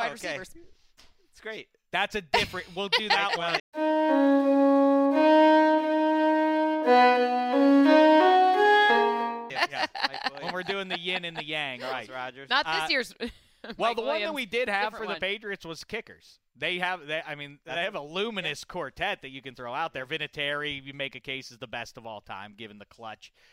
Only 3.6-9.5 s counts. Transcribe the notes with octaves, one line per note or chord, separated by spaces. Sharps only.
D#4
C#4
C#4
D#4
D#4
B3
B3
C#4
D#4
F#4
G#4
A#3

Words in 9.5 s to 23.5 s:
Yeah. Mike When we're doing the yin and the yang, right? Rogers. Not this Uh, year's. Well, Mike the one that we did have for different the one. Patriots was kickers. They have, they, I mean, they have a luminous quartet that you can throw out there. Vinatieri, you make a case is the best of all time, given the clutch.